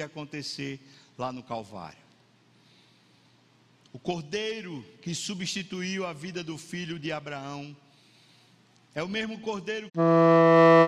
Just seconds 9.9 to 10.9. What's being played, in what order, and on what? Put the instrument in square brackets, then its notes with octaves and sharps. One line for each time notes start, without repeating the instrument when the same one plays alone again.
[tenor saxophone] E3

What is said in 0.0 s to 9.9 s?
acontecer lá no Calvário. O cordeiro que substituiu a vida do filho de Abraão é o mesmo cordeiro